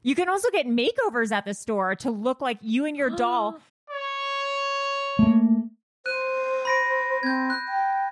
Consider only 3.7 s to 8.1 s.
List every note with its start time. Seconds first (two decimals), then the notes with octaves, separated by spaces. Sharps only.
3.90 C#5
5.19 A3 A#3
6.06 C5 F#6 D#7
6.65 B5 A#6 D7
7.23 C4 G6 G#6
7.50 F#6
7.68 G5